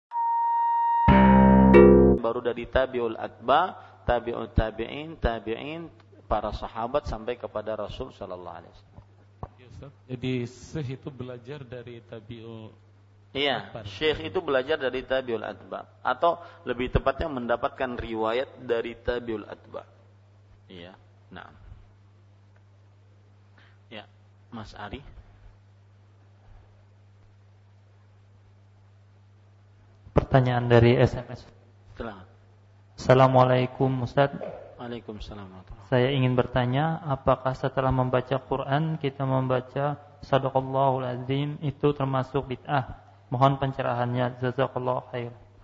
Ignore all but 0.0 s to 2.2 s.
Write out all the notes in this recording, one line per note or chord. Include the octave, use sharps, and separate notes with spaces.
A#5
C2 C3 G3
F4 G#4 B4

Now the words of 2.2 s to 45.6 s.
baru dari tabiul atba, tabiut tabi'in, tabi'in, para sahabat sampai kepada Rasul Sallallahu Alaihi Wasallam. Ya, Ustaz. Jadi Syekh itu belajar dari tabi'ul Iya. Syekh itu belajar dari tabiul atba atau lebih tepatnya mendapatkan riwayat dari tabiul atba. Iya, nah. Ya, Mas Ari. Pertanyaan dari SMS. Silakan. Assalamualaikum Ustaz. Waalaikumsalam Saya ingin bertanya, apakah setelah membaca Quran kita membaca Sadaqallahul Azim itu termasuk bid'ah? Mohon pencerahannya. Jazakallahu khair.